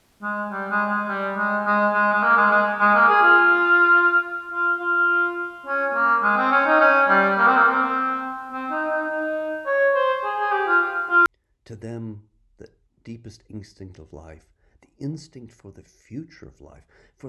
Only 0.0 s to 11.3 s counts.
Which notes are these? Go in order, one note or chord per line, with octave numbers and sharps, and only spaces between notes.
G#3
G3
G#3
G#3
G3
G#3
G#3
G#3
G#3
A#3
G#3
G#3
G#3
A#3
G#4
F4
F4
F4
C#4
A#3
G#3
C4
C#4
D#4
C#4
G3
A#3
C4
A#3
C4
C4
D#4
D#4
D#4
C#5
C5
G#4
G#4
G4
F4
F4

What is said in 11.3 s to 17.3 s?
To them, the deepest instinct of life, the instinct for the future of life, for